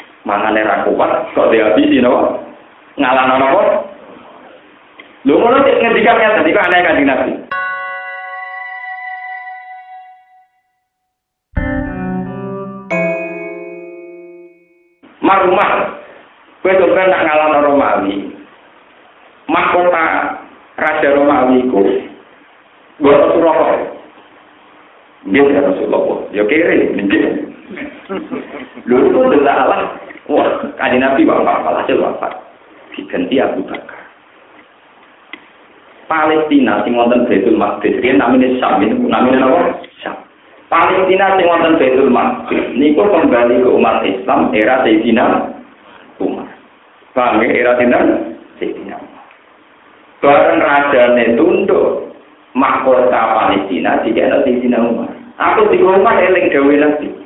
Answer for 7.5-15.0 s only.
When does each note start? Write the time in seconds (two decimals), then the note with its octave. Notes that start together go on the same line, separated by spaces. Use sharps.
7.51 C#5 F#5 B5 F#6
11.57 C3 C4 D4
11.86 F#3
12.26 G3
12.91 F3 E4 G#4 C#7 D#7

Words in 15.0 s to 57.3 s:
marumah kowe kan nak ngalana Romawi mahkota raja Romawi ku Gua Suroko. Dia ya Rasulullah. Ya kiri, minjem. Lalu itu adalah, wah, kaji Nabi bapak, hasil bapak. Diganti Abu Bakar. Palestina sing wonten Baitul Maqdis riyen namine Syam niku namine apa? Syam. Palestina sing wonten Baitul Maqdis niku kembali ke umat Islam era Sayyidina Umar. Paham ya era? Sayyidina Umar. Bareng rajane tunduk mahkota Palestina jika ada Sayyidina Umar. Aku di rumah eling gawe nanti.